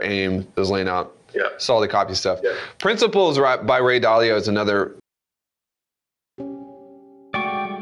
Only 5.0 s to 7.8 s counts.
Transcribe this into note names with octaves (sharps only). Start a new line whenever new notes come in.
C#4 G4
G#3 A3 F#4 D5 G5 C#6
G3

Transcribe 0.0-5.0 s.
Aim that was laying out. Yeah. Saw the copy stuff. Yeah. Principles by Ray Dalio is another.